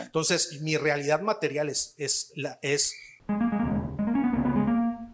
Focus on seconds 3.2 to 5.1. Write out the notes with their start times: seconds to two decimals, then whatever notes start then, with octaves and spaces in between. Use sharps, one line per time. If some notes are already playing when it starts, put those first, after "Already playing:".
3.29 G#3
3.41 A#3
3.52 G#3
3.59 A#3
3.63 E1 D#2 C#3 G#3
3.99 G#3
4.07 A#3
4.15 C#4
4.24 B3
4.32 C#2 A#3
4.37 C#3
4.45 B3
4.56 G#3
4.67 A#3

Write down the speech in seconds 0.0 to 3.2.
Entonces, mi realidad material es, es, la, es